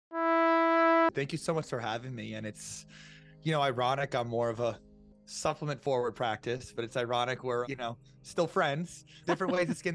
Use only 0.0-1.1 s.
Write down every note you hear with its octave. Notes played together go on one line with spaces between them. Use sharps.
E4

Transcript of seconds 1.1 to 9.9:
Thank you so much for having me. And it's, you know, ironic. I'm more of a supplement forward practice, but it's ironic we're, you know, still friends, different ways to skin